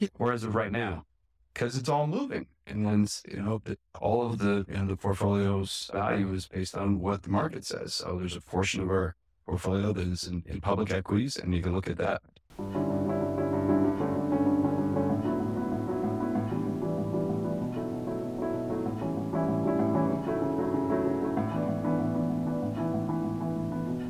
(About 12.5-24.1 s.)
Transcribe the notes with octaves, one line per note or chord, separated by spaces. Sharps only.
G2
D3 G3 C#4 E4
G2
D3 G3 C#4 E4
G2
D3 G3 C#4 E4
G2
D3 G3 C#4 E4
G2
D3 A3 C#4
G2
D3 A3 C#4
G2
D3 A3 C#4
G2
D3 A3 C#4
A2
F#3 B3 E4
A2
F#3 B3 E4
A2
F#3 B3 E4
A2
F#3 B3 E4
A2
E3 G3 B3 D4
A2
E3 G3 B3 D4
A2
E3 G3 B3 D4
A2
E3 G3 B3 D4
B2
F#3 A3 E4
B2
F#3 A3 E4
B2
F#3 A3 E4
B2
F#3 A3 E4
A2
E3 G3 C#4 E4
A2
E3 G3 C#4 E4
A2
E3 G3 C#4 E4
A2
E3 G3 C#4 E4
C#3
F#3 A3 E4
C#3
F#3 A3 E4
C#3
F#3 A3 E4
C#3
F#3 A3 E4
A2
E3 B3 D4
A2
E3 B3 D4
A2
E3 B3 D4
A2
E3 B3 D4
A2
E3 B3 E4
A2
E3 B3 E4
A2
E3 B3 E4
A2
E3 B3 E4
B2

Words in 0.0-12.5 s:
or as of right now? because it's all moving. And then, you know, that all of the, you know, the portfolio's value is based on what the market says. So there's a portion of our portfolio that is in, in public equities and you can look at that